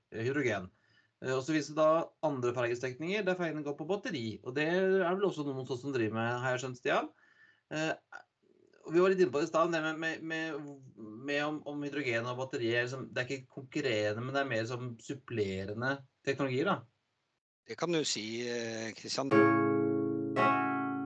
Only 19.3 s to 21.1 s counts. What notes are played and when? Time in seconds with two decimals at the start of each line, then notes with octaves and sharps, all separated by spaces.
19.31 A2 C#3 C#5
20.36 C#4 F#4 C#5 E5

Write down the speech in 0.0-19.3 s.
hydrogen. Uh, og så viser det da andre fergestrekninger der fergene går på batteri. Og det er vel også noen som driver med, har jeg skjønt, Stian. Uh, vi var litt inne på det i stad, med, med, med, med om, om, hydrogen og batterier. Liksom, det er ikke konkurrerende, men det er mer som supplerende teknologier. da. Det kan du si, Kristian.